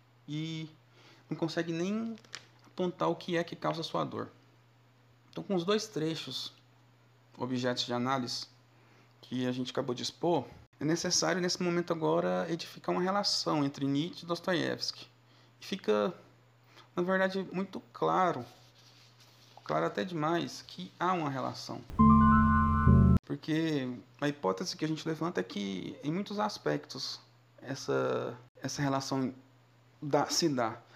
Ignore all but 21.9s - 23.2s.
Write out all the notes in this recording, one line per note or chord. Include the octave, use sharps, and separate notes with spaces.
E2 D3 A3 C6
D6
F#6
E6
E2 C3 F#3 A3